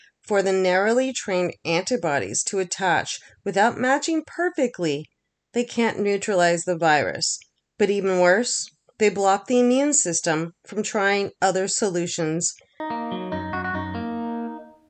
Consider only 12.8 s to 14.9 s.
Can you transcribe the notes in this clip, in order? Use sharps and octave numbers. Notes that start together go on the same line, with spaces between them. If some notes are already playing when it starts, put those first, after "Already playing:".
Already playing: D#4
A#3
F#3
F#2 D#4
F#2 F#4
F#4
F#2 D#4
A#3